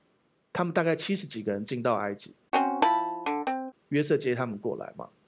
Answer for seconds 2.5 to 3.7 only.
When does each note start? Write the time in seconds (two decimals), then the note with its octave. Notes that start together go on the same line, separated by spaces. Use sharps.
2.53 C4 C#4 F#4
2.82 F3 E4 A5 B5
3.26 D3
3.47 C4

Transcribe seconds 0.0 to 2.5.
他们大概七十几个人进到埃及，